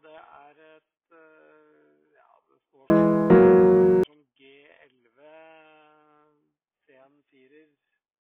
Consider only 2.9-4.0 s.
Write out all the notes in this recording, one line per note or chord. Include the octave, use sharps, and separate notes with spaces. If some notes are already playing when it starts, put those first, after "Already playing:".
Already playing: E3 G#3
F#3 A#3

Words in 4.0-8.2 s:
som G11 C4-er.